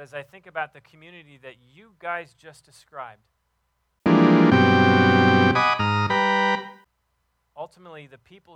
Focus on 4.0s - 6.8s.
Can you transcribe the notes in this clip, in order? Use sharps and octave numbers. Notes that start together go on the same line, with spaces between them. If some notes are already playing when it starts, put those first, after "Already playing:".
E3 F3 G3 G#3 A#3 D4
G2 B2 F#3 C4 G4 G5
D#5 F#5 G#5 B5 D6 D#6
G#2 A#5 D#6 F6
G3 B4 G5 A#5 B5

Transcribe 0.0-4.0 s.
as I think about the community that you guys just described,